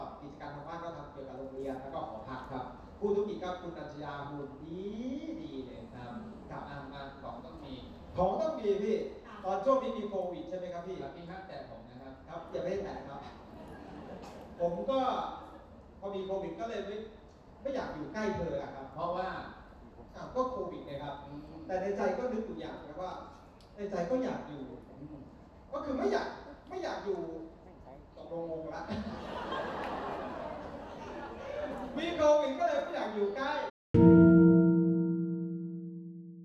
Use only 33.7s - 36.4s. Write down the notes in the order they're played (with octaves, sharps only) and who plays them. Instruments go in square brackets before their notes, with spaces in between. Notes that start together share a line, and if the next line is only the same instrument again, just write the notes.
[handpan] E3 F3 G3 A#3 E4 A#4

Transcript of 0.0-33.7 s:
กิจการทางบ้านก็ทำเกี่ยวกับโรงเรียนแล้วก็หอพักครับผู้ธุรกิจก็คุณอัญชยาหุ่นดีดีเลยครับครับอ่านมาของต้องมีของต้องมีพี่ตอนช่วงนี้มีโควิดใช่ไหมครับพี่แล้วมีห้ามแต่ผมนะครับ ครับอย่าไม่ได้แตะครับผมก็พอมีโควิดก็เลยไม่ไม่อยากอยู่ใกล้เธออะครับ เพราะว่าอ้าวก็โควิดนะครับอืมแต่ในใจก็นึกอยู่อย่างนะว่าในใจก็อยากอยู่ก็คือไม่อยากไม่อยากอยู่ตกลงงงละมีโควิดก็เลยไม่อยากอยู่ใกล้